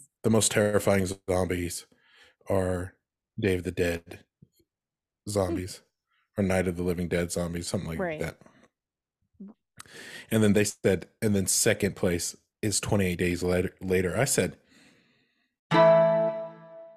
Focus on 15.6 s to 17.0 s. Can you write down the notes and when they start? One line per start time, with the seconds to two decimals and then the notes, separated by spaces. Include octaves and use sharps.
15.71 E3 A3 E4 A4 E5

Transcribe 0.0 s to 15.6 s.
the most terrifying zombies are Day of the Dead zombies or Night of the Living Dead zombies, something like Right. that." And then they said, and then second place is 28 days later. Later, I said.